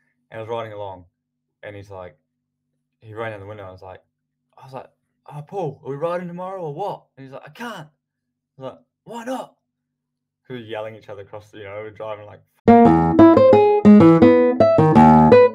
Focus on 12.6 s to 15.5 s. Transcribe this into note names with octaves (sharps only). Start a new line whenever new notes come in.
A#3
E2
E4
C5
G#4
G#3
E3
B3
E5
D#3
D#2
B4